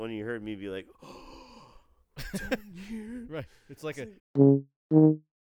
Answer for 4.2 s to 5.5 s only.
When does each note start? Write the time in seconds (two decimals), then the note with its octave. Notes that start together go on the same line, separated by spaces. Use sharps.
4.37 C#3
4.92 D#3